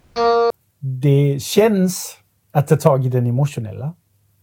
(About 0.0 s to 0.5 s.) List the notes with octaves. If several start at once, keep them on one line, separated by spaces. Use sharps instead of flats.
A#3